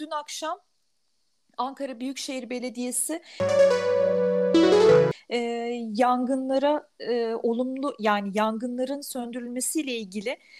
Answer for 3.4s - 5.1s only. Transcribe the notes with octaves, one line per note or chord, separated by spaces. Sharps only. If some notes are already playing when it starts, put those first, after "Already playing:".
Already playing: G#2 F#3 C#5
D5
C#5
B4
E4
F#4
G#4
A4
C#3 E3 B4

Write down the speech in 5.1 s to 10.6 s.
e, yangınlara e, olumlu yani yangınların söndürülmesiyle ilgili